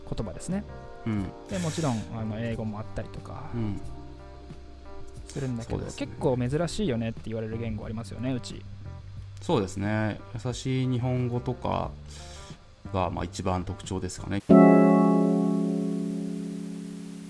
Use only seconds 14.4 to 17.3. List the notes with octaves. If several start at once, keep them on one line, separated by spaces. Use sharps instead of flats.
F3 G#3 C#4 F#4 E5